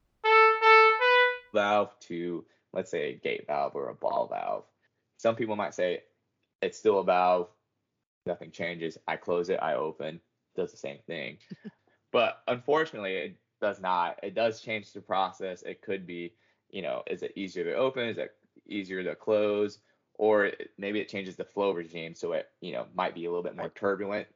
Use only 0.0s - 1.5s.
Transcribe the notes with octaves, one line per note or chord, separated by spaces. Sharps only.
A4
A4
B4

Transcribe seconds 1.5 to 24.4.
valve to, let's say, a gate valve or a ball valve. Some people might say it's still a valve, nothing changes. I close it, I open, does the same thing. but unfortunately, it does not. It does change the process. It could be, you know, is it easier to open? Is it easier to close? Or maybe it changes the flow regime, so it, you know, might be a little bit more turbulent